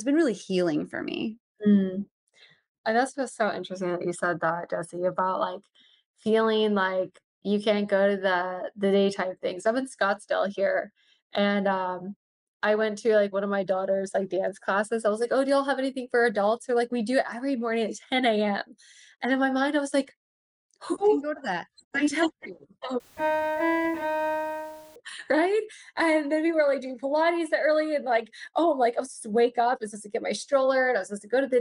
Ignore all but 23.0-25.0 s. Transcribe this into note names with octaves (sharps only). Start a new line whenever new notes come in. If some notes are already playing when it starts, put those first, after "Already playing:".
D#4
E4
D#4